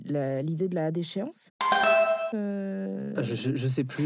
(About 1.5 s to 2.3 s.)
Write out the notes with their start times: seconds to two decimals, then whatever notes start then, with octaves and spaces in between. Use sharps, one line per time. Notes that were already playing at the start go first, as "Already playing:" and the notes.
1.61 C6
1.72 G5
1.83 E5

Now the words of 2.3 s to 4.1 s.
Euh, je, je, sais plus.